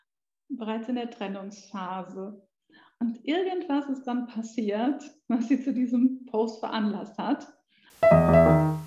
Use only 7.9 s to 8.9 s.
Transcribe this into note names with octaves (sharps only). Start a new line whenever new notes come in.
E5
E2 D#5
E2
E5
D#3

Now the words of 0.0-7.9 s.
bereits in der Trennungsphase. Und irgendwas ist dann passiert, was sie zu diesem Post veranlasst hat.